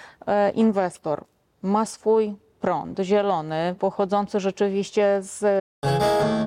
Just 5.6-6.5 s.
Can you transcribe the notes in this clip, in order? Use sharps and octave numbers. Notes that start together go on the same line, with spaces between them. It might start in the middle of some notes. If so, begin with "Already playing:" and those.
C#3 E3
G#3 A#3 E4
D#2 A2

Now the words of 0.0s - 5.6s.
e, inwestor ma swój prąd zielony, pochodzący rzeczywiście z